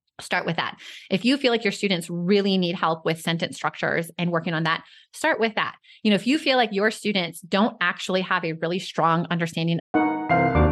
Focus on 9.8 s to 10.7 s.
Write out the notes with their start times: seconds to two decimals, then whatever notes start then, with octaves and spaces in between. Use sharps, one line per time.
9.94 D#4 A#4 F#5
10.29 C2 E3 C5 F5 C7
10.55 D#2 D4 F#4 C5 D6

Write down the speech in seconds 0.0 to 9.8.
start with that. If you feel like your students really need help with sentence structures and working on that, start with that. You know, if you feel like your students don't actually have a really strong understanding